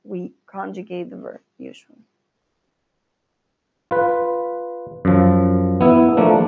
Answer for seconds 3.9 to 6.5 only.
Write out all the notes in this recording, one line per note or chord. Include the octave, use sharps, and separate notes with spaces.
F4 B4
F#2 F3
B3 E4
F3 A3 A#3 D4